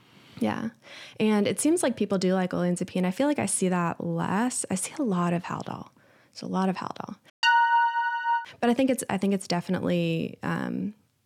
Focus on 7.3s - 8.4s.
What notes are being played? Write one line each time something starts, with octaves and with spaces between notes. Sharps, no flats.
A#5 F#6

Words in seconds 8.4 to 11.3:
But I think it's I think it's definitely um,